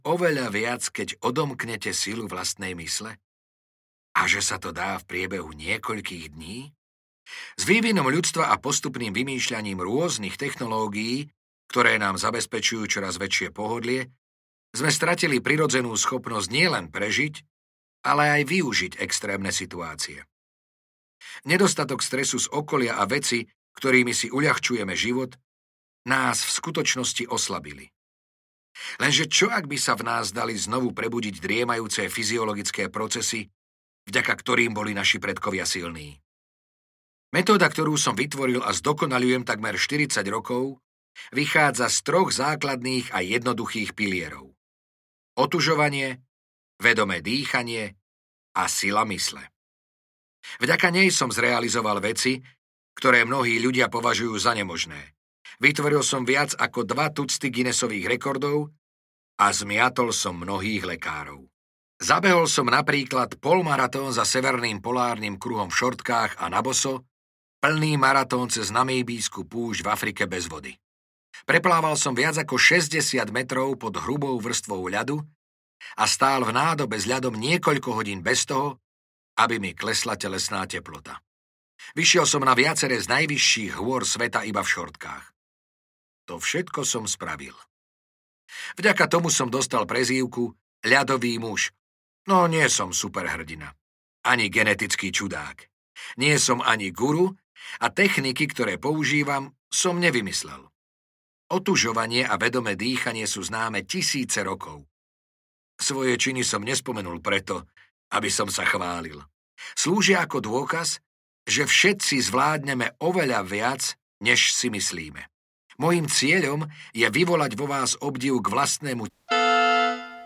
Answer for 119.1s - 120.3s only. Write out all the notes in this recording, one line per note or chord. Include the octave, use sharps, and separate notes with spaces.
B3 A4 F5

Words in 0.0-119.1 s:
oveľa viac, keď odomknete silu vlastnej mysle? A že sa to dá v priebehu niekoľkých dní? S vývinom ľudstva a postupným vymýšľaním rôznych technológií, ktoré nám zabezpečujú čoraz väčšie pohodlie, sme stratili prirodzenú schopnosť nielen prežiť, ale aj využiť extrémne situácie. Nedostatok stresu z okolia a veci, ktorými si uľahčujeme život, nás v skutočnosti oslabili. Lenže čo ak by sa v nás dali znovu prebudiť driemajúce fyziologické procesy, vďaka ktorým boli naši predkovia silní? Metóda, ktorú som vytvoril a zdokonalujem takmer 40 rokov, vychádza z troch základných a jednoduchých pilierov. Otužovanie, vedomé dýchanie a sila mysle. Vďaka nej som zrealizoval veci, ktoré mnohí ľudia považujú za nemožné. Vytvoril som viac ako dva tucty Guinnessových rekordov a zmiatol som mnohých lekárov. Zabehol som napríklad polmaratón za severným polárnym kruhom v šortkách a na boso, plný maratón cez Namíbísku púšť v Afrike bez vody. Preplával som viac ako 60 metrov pod hrubou vrstvou ľadu a stál v nádobe s ľadom niekoľko hodín bez toho, aby mi klesla telesná teplota. Vyšiel som na viaceré z najvyšších hôr sveta iba v šortkách. To všetko som spravil. Vďaka tomu som dostal prezývku ľadový muž. No nie som superhrdina. Ani genetický čudák. Nie som ani guru a techniky, ktoré používam, som nevymyslel. Otužovanie a vedomé dýchanie sú známe tisíce rokov. Svoje činy som nespomenul preto, aby som sa chválil. Slúžia ako dôkaz, že všetci zvládneme oveľa viac, než si myslíme. Mojím cieľom je vyvolať vo vás obdiv k vlastnému